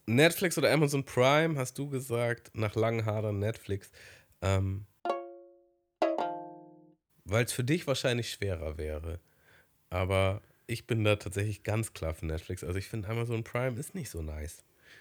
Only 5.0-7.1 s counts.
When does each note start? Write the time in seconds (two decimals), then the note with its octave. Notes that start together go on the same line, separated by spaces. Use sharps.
5.05 F4 C#5
6.02 E4 C#5 D#5
6.18 D#3 F3